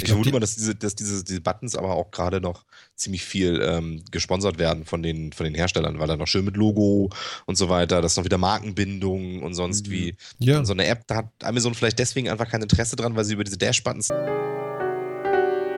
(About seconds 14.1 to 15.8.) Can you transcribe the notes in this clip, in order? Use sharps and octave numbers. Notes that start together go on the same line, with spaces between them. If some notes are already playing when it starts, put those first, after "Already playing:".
Already playing: C3 D#3 F#3 D5
G#4
F#4
G4
F#4